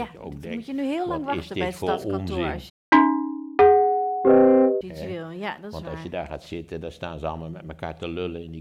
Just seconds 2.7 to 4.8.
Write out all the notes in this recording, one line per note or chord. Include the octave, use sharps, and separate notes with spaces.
C#4 D#4 C6
G#4 F#5
C4 G4 B4 D#5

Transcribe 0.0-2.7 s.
Dat je ook denkt, moet je nu heel lang wachten bij het stadskantoor onzin, als